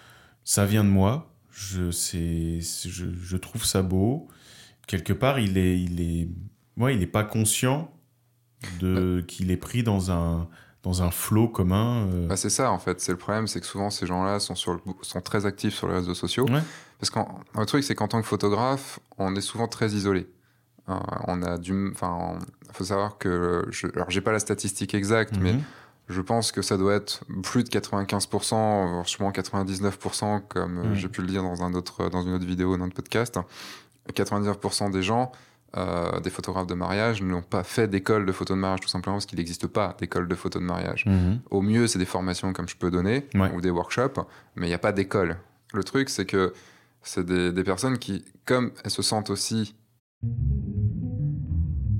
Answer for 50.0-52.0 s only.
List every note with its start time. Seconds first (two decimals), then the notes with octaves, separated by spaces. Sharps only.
50.23 A#2
50.38 C#2
50.50 G#3
50.63 G2
50.77 G#2
50.89 A1
51.03 B3
51.19 D3
51.35 D#1
51.50 E2
51.67 C2
51.84 G#2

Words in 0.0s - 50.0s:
ça vient de moi, je, je, je trouve ça beau. Quelque part, il est, il est, ouais, il est pas conscient de qu'il est pris dans un dans un flot commun. euh, Bah, c'est ça en fait, c'est le problème, c'est que souvent ces gens-là sont, sur le- sont très actifs sur les réseaux sociaux. Ouais. Parce qu'un le truc, c'est qu'en tant que photographe, on est souvent très isolé. Euh, on a du, enfin, faut savoir que, je, alors j'ai pas la statistique exacte, mais mhm. je pense que ça doit être plus de 95%, franchement 99%, comme euh, j'ai pu le dire dans un autre, dans une autre vidéo, dans un podcast. 99% des gens, euh, des photographes de mariage, n'ont pas fait d'école de photo de mariage, tout simplement parce qu'il n'existe pas d'école de photo de mariage. Mhm. Au mieux, c'est des formations comme je peux donner Ouais. ou des workshops, mais il n'y a pas d'école. Le truc, c'est que c'est des, des personnes qui, comme elles se sentent aussi,